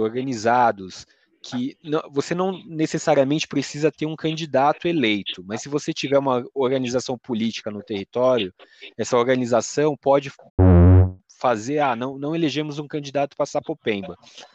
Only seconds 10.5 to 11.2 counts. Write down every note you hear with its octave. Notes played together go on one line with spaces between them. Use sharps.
F#2
F2
F#2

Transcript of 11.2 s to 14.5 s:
fazer, ah, não, não elegemos um candidato para Sapopemba,